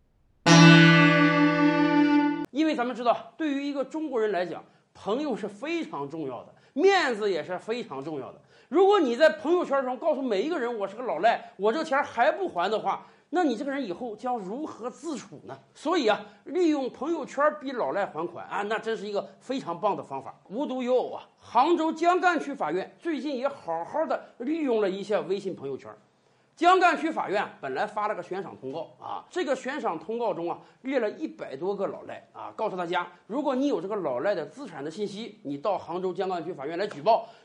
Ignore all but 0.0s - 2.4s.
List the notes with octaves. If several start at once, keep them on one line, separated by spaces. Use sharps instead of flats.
E3 D4